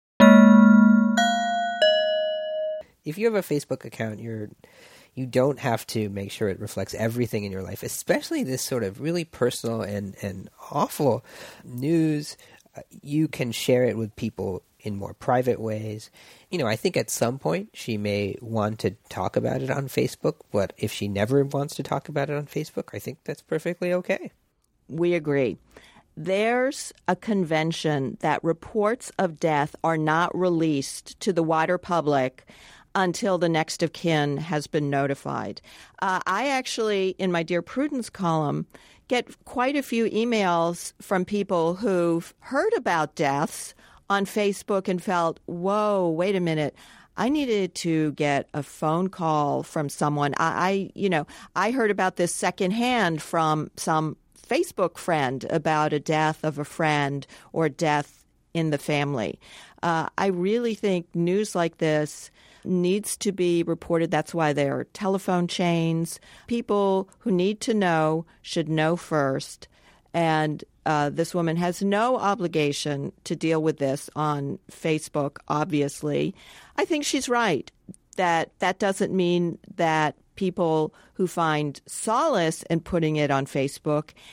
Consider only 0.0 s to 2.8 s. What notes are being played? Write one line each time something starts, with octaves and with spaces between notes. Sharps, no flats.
G#3 A#3 F6
F5 F#6
D#5